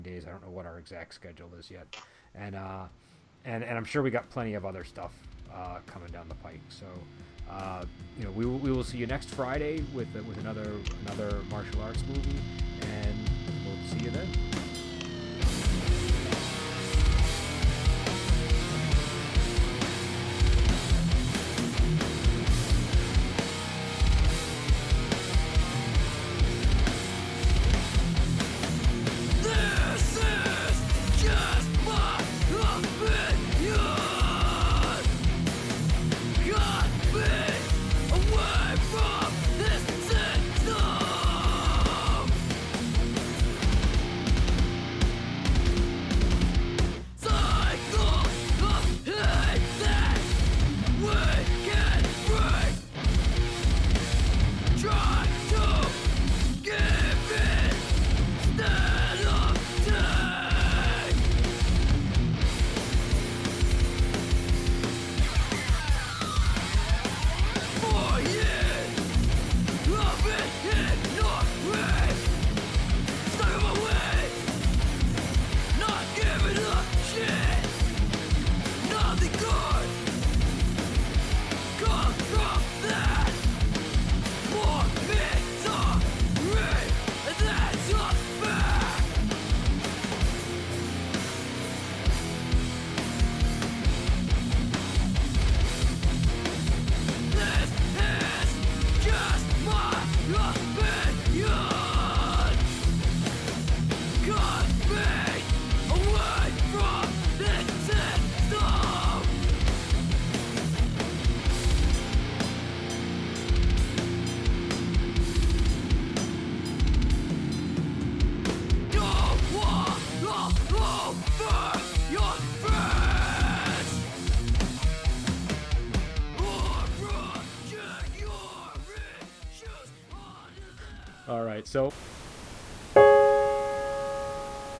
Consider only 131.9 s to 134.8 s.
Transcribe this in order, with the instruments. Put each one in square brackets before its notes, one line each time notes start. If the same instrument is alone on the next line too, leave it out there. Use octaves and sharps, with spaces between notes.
[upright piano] G#4 C#5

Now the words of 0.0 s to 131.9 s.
days. I don't know what our exact schedule is yet, and uh, and and I'm sure we got plenty of other stuff uh, coming down the pike. So. Uh, you know, we will, we will see you next Friday with with another another martial arts movie, and we'll see you then. So